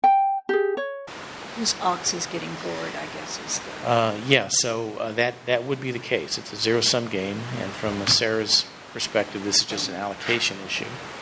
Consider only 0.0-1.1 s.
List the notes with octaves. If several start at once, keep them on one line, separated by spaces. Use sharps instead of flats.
G5
G4 G#4
C#5